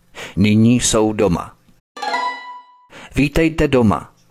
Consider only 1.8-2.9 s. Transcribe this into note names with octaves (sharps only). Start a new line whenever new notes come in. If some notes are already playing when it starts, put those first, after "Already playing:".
D5
G#5
F5
B5